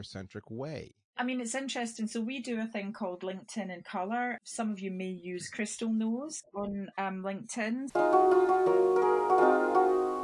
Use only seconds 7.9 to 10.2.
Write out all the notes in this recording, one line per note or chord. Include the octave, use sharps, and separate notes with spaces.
G#3 D#4 F4
F#4
F4
F#4
F#3 A#3 F4 A#4
A#4
G#4
F#4
G#3 C4 D#4 F4
F#4